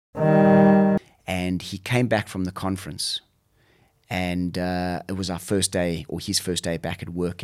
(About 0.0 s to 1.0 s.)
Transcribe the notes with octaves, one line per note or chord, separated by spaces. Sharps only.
D#3 G3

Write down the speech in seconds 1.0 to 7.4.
And he came back from the conference, and uh, it was our first day, or his first day back at work.